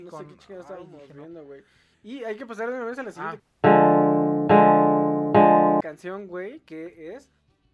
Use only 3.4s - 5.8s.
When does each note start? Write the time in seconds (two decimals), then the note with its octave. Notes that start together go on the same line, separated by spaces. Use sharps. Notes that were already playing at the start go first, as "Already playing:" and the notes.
3.64 D3 F3 G#3
4.49 D3 F3 G#3
5.34 D3 F3 G#3